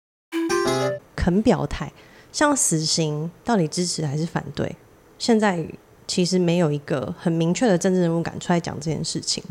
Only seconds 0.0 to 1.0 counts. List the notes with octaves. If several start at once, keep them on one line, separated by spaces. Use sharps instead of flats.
E4
F4 G4
C3 G#4
D5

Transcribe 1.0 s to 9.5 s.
肯表态，像死刑到底支持还是反对？现在其实没有一个很明确的政治人物敢出来讲这件事情。